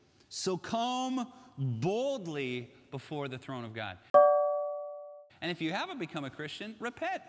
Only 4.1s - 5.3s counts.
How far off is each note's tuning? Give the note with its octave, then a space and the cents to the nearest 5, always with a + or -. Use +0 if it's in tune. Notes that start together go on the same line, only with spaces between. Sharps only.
D5 -5 F#5 +0 D6 -45